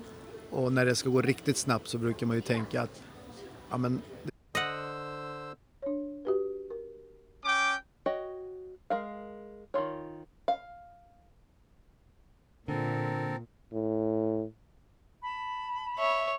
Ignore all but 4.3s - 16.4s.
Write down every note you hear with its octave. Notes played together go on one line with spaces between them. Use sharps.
D3 C5 D#5 F#5 E6
D4 C#5
F#4 G4 B4
A#4
C#4 G5 D6
F#4 C#5 D#5 G5
G#3 A#4 F5
D#3 E3 F4 C#5
F5
A#2 D3 C4 A4 A#4
A2
A5 B5
C#5 E5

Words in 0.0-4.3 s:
och när det ska gå riktigt snabbt så brukar man ju tänka att ja, men det